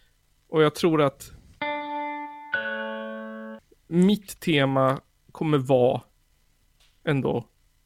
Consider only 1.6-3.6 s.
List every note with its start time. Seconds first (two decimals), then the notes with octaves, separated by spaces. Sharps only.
1.62 D4
2.54 A3 C#5 F#6